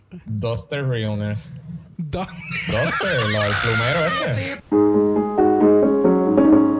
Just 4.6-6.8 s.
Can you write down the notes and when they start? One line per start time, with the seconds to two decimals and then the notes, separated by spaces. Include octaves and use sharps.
4.72 G#2 G#4
4.94 G#3
5.16 G#3 G#4
5.38 G#2 F#4
5.60 G#3 D#4
5.82 G#3 C#4
6.04 F#3 C#4
6.27 G#2
6.37 C#4
6.44 D#4
6.48 G#2 C#4